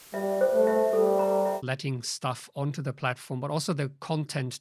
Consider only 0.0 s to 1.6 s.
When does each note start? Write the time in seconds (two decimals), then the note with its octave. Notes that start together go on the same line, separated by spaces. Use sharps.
0.14 G3 E5
0.41 C5
0.53 A3
0.67 E5
0.93 G3 A4
1.19 A#5
1.46 E5